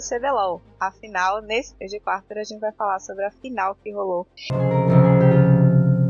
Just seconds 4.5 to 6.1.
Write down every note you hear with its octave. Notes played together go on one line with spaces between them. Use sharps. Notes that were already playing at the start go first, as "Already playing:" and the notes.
Already playing: C#2 C3 F3 C5
G#4
A#4
C#2 C3 F3 A#4
G#4
G4
F4